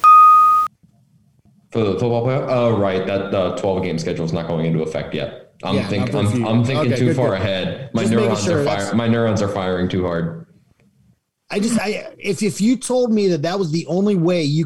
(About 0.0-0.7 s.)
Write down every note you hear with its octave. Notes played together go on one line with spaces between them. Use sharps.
D#6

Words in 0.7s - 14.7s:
For the football playoff? Oh, right. That the 12 game schedule is not going into effect yet. I'm, Yeah, think, I'm. I'm thinking Okay, too good, far good. ahead. My Just neurons sure are. My neurons are firing too hard. I just, I if if you told me that that was the only way you